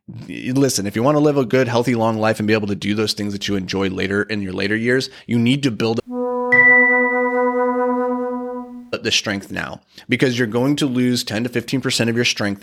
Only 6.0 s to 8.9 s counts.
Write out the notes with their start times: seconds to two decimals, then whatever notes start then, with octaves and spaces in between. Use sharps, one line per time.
6.07 B3
6.52 B6